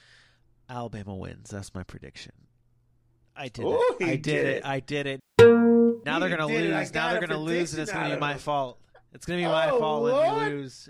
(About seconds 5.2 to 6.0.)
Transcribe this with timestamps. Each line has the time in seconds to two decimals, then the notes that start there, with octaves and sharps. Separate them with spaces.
5.39 A#3